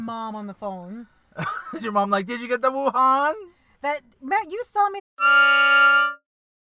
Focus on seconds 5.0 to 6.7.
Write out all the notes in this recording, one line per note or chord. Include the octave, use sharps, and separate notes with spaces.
C#4 D5 F6